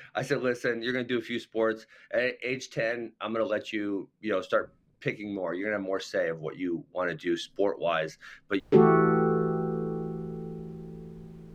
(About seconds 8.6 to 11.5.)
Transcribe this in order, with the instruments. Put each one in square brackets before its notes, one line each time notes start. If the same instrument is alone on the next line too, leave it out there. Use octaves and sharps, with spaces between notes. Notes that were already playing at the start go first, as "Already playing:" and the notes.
[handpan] E3 A3 F#4 G4 A4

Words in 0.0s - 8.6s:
I said, listen, you're going to do a few sports at age ten. I'm going to let you, you know, start picking more. You're going to have more say of what you want to do sport wise, but